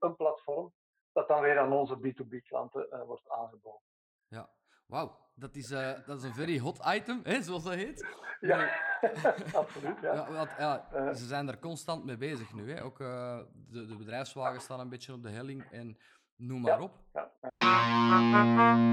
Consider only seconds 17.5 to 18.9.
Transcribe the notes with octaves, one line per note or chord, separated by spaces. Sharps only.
A#2 F#3
F#3
G#3
A#3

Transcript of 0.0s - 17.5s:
een platform, dat dan weer aan onze B2B-klanten uh, wordt aangeboden. Ja, wauw, dat, is, uh, dat is een very hot item, hè, zoals dat heet. Ja, absoluut. Ja. ja, want, ja uh, ze zijn er constant mee bezig nu. Hè. Ook de, de bedrijfswagens staan een beetje op de helling en noem maar op.